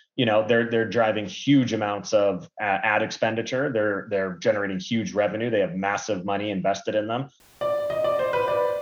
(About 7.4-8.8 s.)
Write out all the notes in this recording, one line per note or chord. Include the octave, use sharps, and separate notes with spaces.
D5
D#5
D5
C5
B4
D5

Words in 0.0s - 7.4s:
you know they're they're driving huge amounts of uh, ad expenditure. They're they're generating huge revenue. They have massive money invested in them.